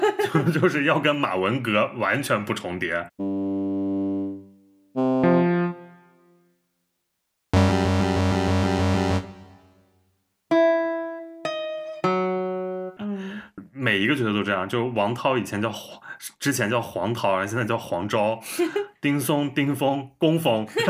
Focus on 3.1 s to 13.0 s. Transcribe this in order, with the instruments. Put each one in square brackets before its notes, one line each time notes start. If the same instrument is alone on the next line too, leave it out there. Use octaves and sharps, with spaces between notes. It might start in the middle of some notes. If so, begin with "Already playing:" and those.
[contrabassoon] G2
C3
[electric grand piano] F3
[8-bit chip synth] F#2 G3
[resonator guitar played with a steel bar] E4
D#5
F#3